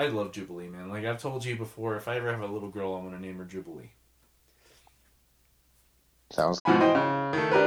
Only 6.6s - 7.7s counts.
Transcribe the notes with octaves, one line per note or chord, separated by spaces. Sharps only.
G#2 B2 F3 F#5 G#5 B5
E3 C5 D#5 G5
C#3
D#3 A3
D4 G4 A#4 B4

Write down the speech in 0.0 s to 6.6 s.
I love Jubilee, man. Like I've told you before, if I ever have a little girl, I want to name her Jubilee. Sounds